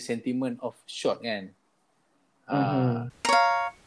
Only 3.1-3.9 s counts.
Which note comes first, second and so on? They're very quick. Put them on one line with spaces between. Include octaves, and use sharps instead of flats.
A#5 C#5 F5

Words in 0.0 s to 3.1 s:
sentiment of short kan. Uh-huh.